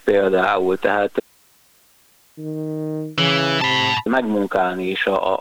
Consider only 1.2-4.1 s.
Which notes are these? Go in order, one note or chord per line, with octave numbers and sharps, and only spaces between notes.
D#3
C#3 E3
C3 A5 B5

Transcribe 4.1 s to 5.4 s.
megmunkálni is a,